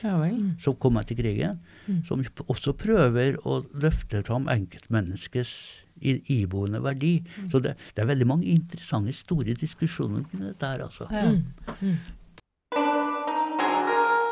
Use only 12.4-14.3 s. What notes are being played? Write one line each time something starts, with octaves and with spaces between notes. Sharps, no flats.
D4 B4
D#4
D3 F#3 G#4
A#4